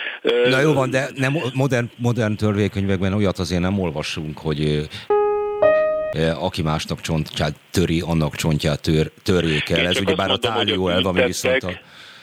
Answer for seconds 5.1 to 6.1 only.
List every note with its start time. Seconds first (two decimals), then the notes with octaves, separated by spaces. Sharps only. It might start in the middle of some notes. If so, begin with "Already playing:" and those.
Already playing: G#4
5.62 D#5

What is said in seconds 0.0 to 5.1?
Na jó van, de nem, modern, modern törvénykönyvekben olyat azért nem olvasunk, hogy